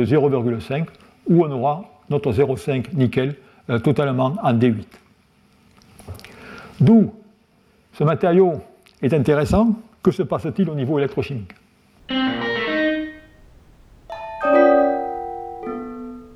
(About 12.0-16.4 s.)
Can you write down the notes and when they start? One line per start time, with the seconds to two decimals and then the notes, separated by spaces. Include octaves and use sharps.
12.10 C4
12.27 A#2
12.41 A#4
12.56 A3
12.67 D#4
14.10 E5 A5
14.41 C#4 C#5 D5 G5 D#6 G6
14.53 F4 A#4 F#5 G5 B6
15.63 B3 A4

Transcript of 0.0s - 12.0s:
0,5, où on aura notre 0,5 nickel euh, totalement en D8. D'où ce matériau est intéressant. Que se passe-t-il au niveau électrochimique?